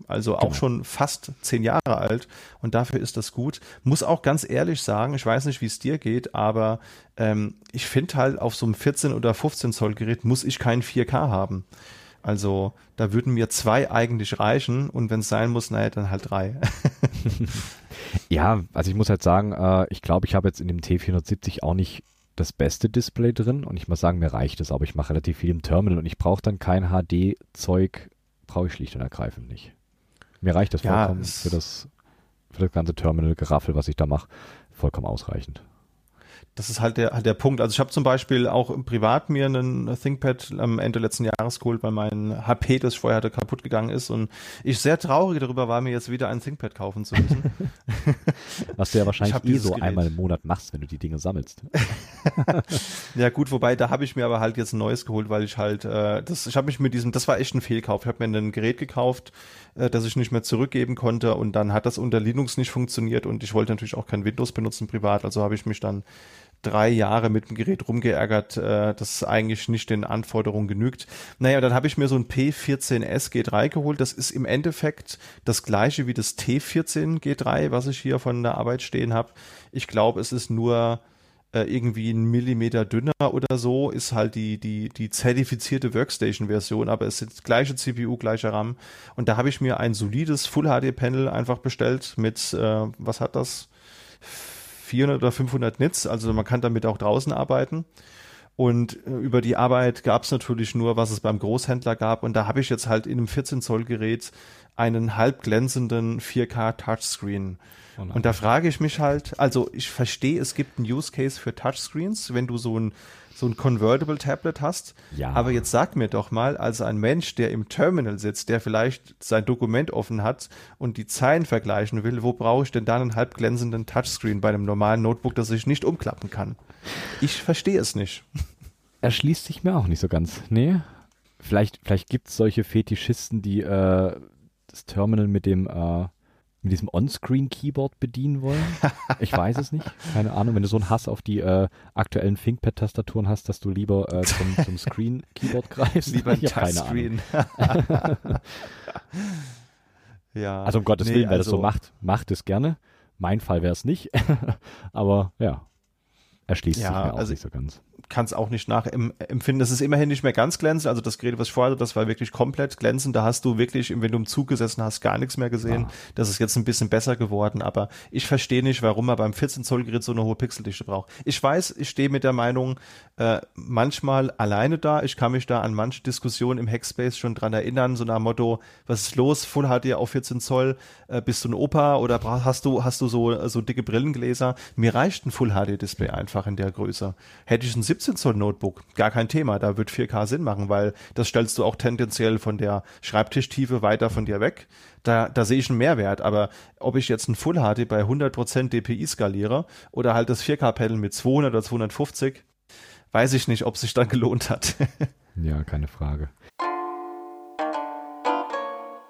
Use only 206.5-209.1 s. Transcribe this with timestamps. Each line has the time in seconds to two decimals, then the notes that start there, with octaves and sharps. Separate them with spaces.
206.59 D3 F4 C6
207.59 D#3 A#3
207.73 D3 D4
208.25 B3 D4 E4 F4
208.50 A#3 C#5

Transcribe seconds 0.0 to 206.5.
Also auch genau. schon fast zehn Jahre alt. Und dafür ist das gut. Muss auch ganz ehrlich sagen, ich weiß nicht, wie es dir geht, aber ähm, ich finde halt, auf so einem 14 oder 15 Zoll Gerät muss ich kein 4K haben. Also da würden mir zwei eigentlich reichen und wenn es sein muss, naja, dann halt drei. ja, also ich muss halt sagen, äh, ich glaube, ich habe jetzt in dem T470 auch nicht das beste Display drin und ich muss sagen, mir reicht es, aber ich mache relativ viel im Terminal und ich brauche dann kein HD-Zeug, brauche ich schlicht und ergreifend nicht. Mir reicht das ja, vollkommen für das, für das ganze Terminal-Geraffel, was ich da mache, vollkommen ausreichend. das ist halt der, halt der Punkt. Also ich habe zum Beispiel auch privat mir einen ThinkPad am Ende letzten Jahres geholt, weil mein HP, das ich vorher hatte, kaputt gegangen ist und ich sehr traurig darüber war, mir jetzt wieder ein ThinkPad kaufen zu müssen. Was du ja wahrscheinlich eh so Gerät. einmal im Monat machst, wenn du die Dinge sammelst. ja gut, wobei da habe ich mir aber halt jetzt ein neues geholt, weil ich halt, äh, das, ich habe mich mit diesem, das war echt ein Fehlkauf. Ich habe mir ein Gerät gekauft, äh, das ich nicht mehr zurückgeben konnte und dann hat das unter Linux nicht funktioniert und ich wollte natürlich auch kein Windows benutzen privat, also habe ich mich dann drei Jahre mit dem Gerät rumgeärgert, äh, das eigentlich nicht den Anforderungen genügt. Naja, dann habe ich mir so ein P14S G3 geholt. Das ist im Endeffekt das gleiche wie das T14 G3, was ich hier von der Arbeit stehen habe. Ich glaube, es ist nur äh, irgendwie ein Millimeter dünner oder so, ist halt die, die, die zertifizierte Workstation-Version, aber es ist gleiche CPU, gleicher RAM. Und da habe ich mir ein solides Full-HD-Panel einfach bestellt mit, äh, was hat das? 400 oder 500 Nits, also man kann damit auch draußen arbeiten. Und äh, über die Arbeit gab es natürlich nur, was es beim Großhändler gab. Und da habe ich jetzt halt in einem 14 Zoll Gerät einen halb glänzenden 4K Touchscreen. Oh und da frage ich mich halt, also ich verstehe, es gibt einen Use Case für Touchscreens, wenn du so ein so ein Convertible Tablet hast. Ja. Aber jetzt sag mir doch mal, als ein Mensch, der im Terminal sitzt, der vielleicht sein Dokument offen hat und die Zeilen vergleichen will, wo brauche ich denn da einen halb glänzenden Touchscreen bei einem normalen Notebook, das ich nicht umklappen kann? Ich verstehe es nicht. Erschließt sich mir auch nicht so ganz. Nee. Vielleicht, vielleicht gibt es solche Fetischisten, die äh, das Terminal mit dem äh, mit diesem On-Screen-Keyboard bedienen wollen. Ich weiß es nicht. Keine Ahnung. Wenn du so einen Hass auf die äh, aktuellen ThinkPad-Tastaturen hast, dass du lieber äh, zum, zum Screen-Keyboard greifst. Lieber ein Touchscreen. ja. Also um Gottes nee, Willen, wer also, das so also macht, macht es gerne. Mein Fall wäre es nicht. Aber ja, erschließt ja, sich mir auch also nicht so ganz kann es auch nicht nachempfinden. Das ist immerhin nicht mehr ganz glänzend. Also das Gerät, was ich vorher hatte, das war wirklich komplett glänzend. Da hast du wirklich, wenn du im Zug gesessen hast, gar nichts mehr gesehen. Ah. Das ist jetzt ein bisschen besser geworden. Aber ich verstehe nicht, warum man beim 14 Zoll Gerät so eine hohe Pixeldichte braucht. Ich weiß, ich stehe mit der Meinung äh, manchmal alleine da. Ich kann mich da an manche Diskussionen im Hackspace schon dran erinnern. So nach Motto, was ist los? Full HD auf 14 Zoll? Äh, bist du ein Opa oder hast du, hast du so, so dicke Brillengläser? Mir reicht ein Full HD Display einfach in der Größe. Hätte ich ein 17 Zoll Notebook, gar kein Thema. Da wird 4K Sinn machen, weil das stellst du auch tendenziell von der Schreibtischtiefe weiter von dir weg. Da, da sehe ich einen Mehrwert. Aber ob ich jetzt ein Full HD bei 100% DPI skaliere oder halt das 4K-Panel mit 200 oder 250, weiß ich nicht, ob sich dann gelohnt hat. ja, keine Frage.